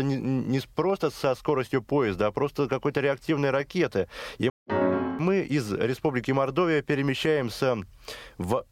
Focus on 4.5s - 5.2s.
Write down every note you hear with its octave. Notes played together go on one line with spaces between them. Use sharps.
G#2 B2 F#3 C#4
F#2
F2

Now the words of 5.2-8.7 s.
мы из Республики Мордовия перемещаемся в